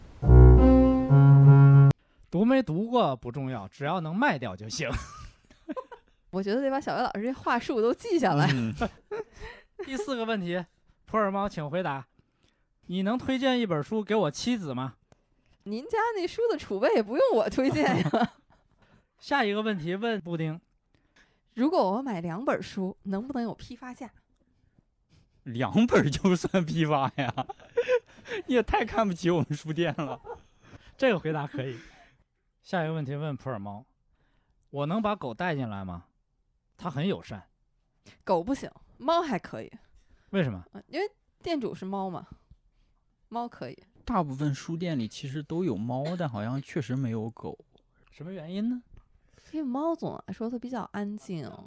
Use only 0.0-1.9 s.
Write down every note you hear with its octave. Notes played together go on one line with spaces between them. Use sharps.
B1
C4
C#3
C#3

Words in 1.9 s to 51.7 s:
读没读过不重要，只要能卖掉就行。我觉得得把小薇老师这话术都记下来。嗯第四个问题，普洱猫，请回答：你能推荐一本书给我妻子吗？您家那书的储备也不用我推荐呀。下一个问题问布丁：如果我买两本书，能不能有批发价？两本就算批发呀？你也太看不起我们书店了。这个回答可以。下一个问题问普洱猫：我能把狗带进来吗？它很友善，狗不行，猫还可以，为什么？嗯因为店主是猫嘛，猫可以。大部分书店里其实都有猫，但好像确实没有狗。什么原因呢？因为猫总来说它比较安静，